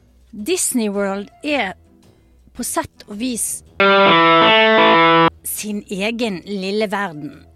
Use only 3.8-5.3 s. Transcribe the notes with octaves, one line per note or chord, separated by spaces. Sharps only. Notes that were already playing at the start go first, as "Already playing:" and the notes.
Already playing: G3
E3
A3
E3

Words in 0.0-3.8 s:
Disney World er på sett og vis